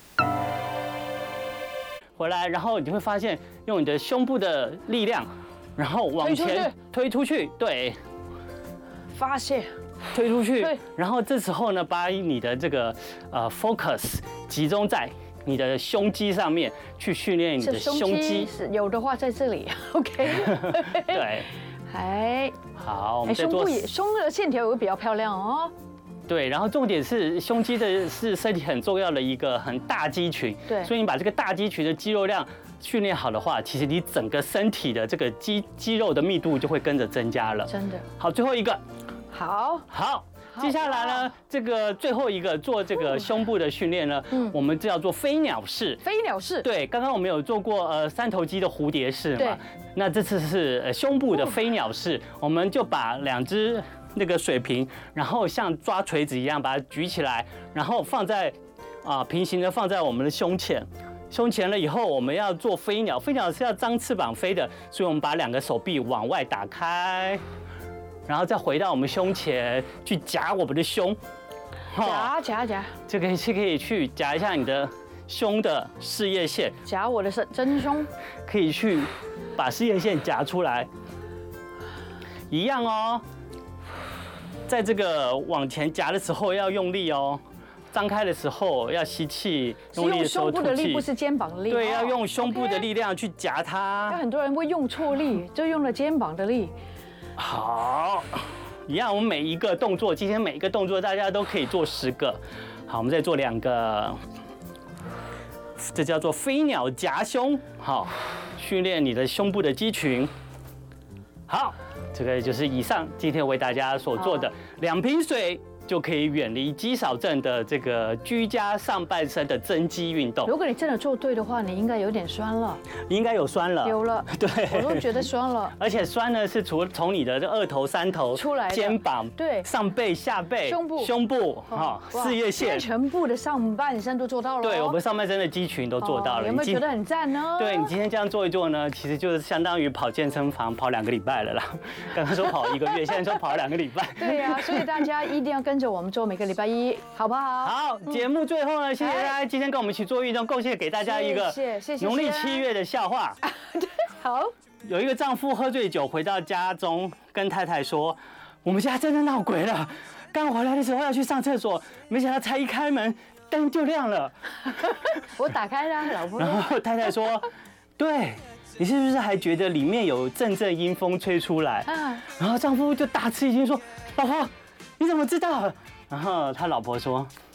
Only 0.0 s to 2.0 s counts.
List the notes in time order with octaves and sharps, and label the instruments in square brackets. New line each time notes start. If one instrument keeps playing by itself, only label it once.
[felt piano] B1 G2 [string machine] C5 D5 [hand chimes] F5 F#5 B5 [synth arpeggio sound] E6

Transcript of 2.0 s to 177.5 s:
回来。然后你会发现，用你的胸部的力量，然后往前推出去，对，发泄。推出去，然后这时候呢，把你的这个 呃 focus 集中在 你的胸肌上面，去训练你的胸肌。有的话在这里， OK。对，哎，好，我们胸部也胸的线条也会比较漂亮哦。对，然后重点是胸肌的是身体很重要的一个很大肌群，对，所以你把这个大肌群的肌肉量训练好的话，其实你整个身体的这个肌肌肉的密度就会跟着增加了。真的。好，最后一个。好好，接下来呢，这个最后一个做这个胸部的训练呢，嗯，我们叫做飞鸟式。飞鸟式，对，刚刚我们有做过呃三头肌的蝴蝶式嘛，那这次是胸部的飞鸟式，我们就把两只那个水平，然后像抓锤子一样把它举起来，然后放在啊平行的放在我们的胸前，胸前了以后，我们要做飞鸟，飞鸟是要张翅膀飞的，所以我们把两个手臂往外打开。然后再回到我们胸前去夹我们的胸，夹夹夹，就可以是可以去夹一下你的胸的事业线，夹我的是真胸，可以去把事业线夹出来，一样哦。在这个往前夹的时候要用力哦，张开的时候要吸气，用力的时候吐气。胸部的力不是肩膀的力，对，要用胸部的力量去夹它。有很多人会用错力，就用了肩膀的力。好，一样，我们每一个动作，今天每一个动作，大家都可以做十个。好，我们再做两个，这叫做飞鸟夹胸。好，训练你的胸部的肌群。好，这个就是以上今天为大家所做的两瓶水。就可以远离肌少症的这个居家上半身的增肌运动。如果你真的做对的话，你应该有点酸了。应该有酸了。有了。对。我都觉得酸了。而且酸呢，是从从你的这二头、三头出来，肩膀、对，上背、下背、胸部、胸部，哈，事业线，全部的上半身都做到了。对，我们上半身的肌群都做到了。有没有觉得很赞呢？对，你今天这样做一做呢，其实就是相当于跑健身房跑两个礼拜了啦。刚刚说跑一个月，现在说跑了两个礼拜。对呀，所以大家一定要跟着我们做每个礼拜。一，好不好？好，节目最后呢，谢谢大家今天跟我们一起做运动，贡献给大家一个农历七月的笑话。好，有一个丈夫喝醉酒回到家中，跟太太说：“我们家真的闹鬼了。刚回来的时候要去上厕所，没想到才一开门，灯就亮了。我打开了，老婆。然后太太说：对，你是不是还觉得里面有阵阵阴风吹出来？然后丈夫就大吃一惊说：老婆。”你怎么知道？然后他老婆说